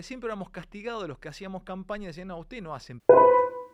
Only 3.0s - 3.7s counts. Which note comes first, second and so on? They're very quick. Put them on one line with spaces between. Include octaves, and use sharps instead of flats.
B4 C5 B5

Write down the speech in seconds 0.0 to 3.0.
siempre éramos castigados los que hacíamos campaña, decían, no, ustedes no hacen